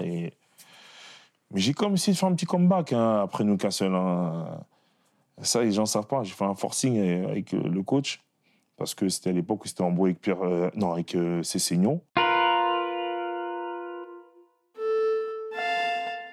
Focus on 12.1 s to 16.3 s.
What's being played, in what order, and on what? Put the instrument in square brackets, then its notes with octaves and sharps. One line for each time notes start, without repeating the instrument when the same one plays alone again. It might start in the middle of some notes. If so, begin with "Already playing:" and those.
[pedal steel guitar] F4 A#4 B4
[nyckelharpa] A4
F5 A5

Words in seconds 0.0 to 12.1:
Et... Mais j'ai quand même essayé de faire un petit comeback hein, après Newcastle. Hein. Ça, les gens ne savent pas. J'ai fait un forcing avec le coach parce que c'était à l'époque où c'était en avec Pierre, non, avec euh, Cessignon.